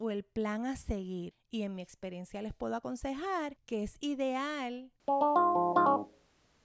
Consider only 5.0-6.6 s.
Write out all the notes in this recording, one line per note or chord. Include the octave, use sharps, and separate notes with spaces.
C#4
D4
G#2 F4
F3
G#2 F4
C#4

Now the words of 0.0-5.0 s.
o el plan a seguir. Y en mi experiencia les puedo aconsejar que es ideal